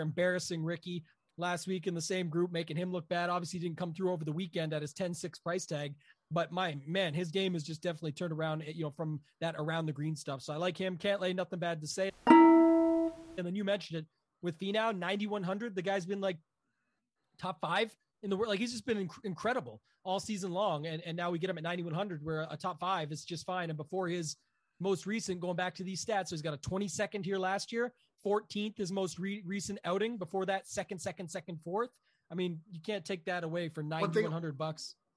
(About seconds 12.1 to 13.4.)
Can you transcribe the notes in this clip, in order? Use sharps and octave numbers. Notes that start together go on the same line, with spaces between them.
E4 A#5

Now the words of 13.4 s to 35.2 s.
And then you mentioned it with Finau, 9100. The guy's been like top five in the world. Like he's just been inc- incredible all season long. And, and now we get him at 9,100 where a top five is just fine. And before his most recent, going back to these stats, so he's got a 22nd here last year, 14th, his most re- recent outing. Before that, second, second, second, fourth. I mean, you can't take that away for 9,100 bucks.